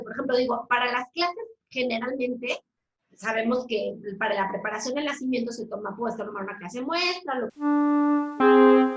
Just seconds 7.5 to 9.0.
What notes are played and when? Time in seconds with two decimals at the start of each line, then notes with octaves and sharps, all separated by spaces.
7.59 D4
8.40 C4 G#4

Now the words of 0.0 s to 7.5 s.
Por ejemplo, digo, para las clases generalmente sabemos que para la preparación del nacimiento se toma, puedes tomar una clase muestra, lo